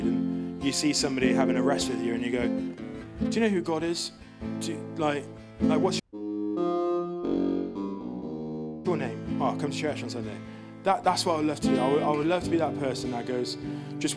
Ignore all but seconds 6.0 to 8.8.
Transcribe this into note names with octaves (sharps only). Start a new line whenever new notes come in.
G#2
F3
F#1
G2
B1
D#2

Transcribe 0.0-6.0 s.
and you see somebody having a rest with you, and you go, do you know who God is? You, like, like, what's